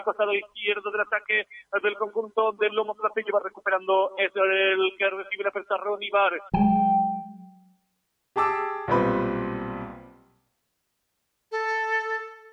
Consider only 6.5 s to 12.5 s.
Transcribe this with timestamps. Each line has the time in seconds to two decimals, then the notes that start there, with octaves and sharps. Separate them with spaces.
6.54 F#3 G#3 G5
8.36 G4 G#4 A5 D6 E6
8.88 B1 A#2 G3 C4 B4 B5
11.52 A4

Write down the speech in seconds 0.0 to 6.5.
el costado izquierdo del ataque del conjunto del Lomo Platillo. Va recuperando, es el que recibe la pelota Ronnie Bar.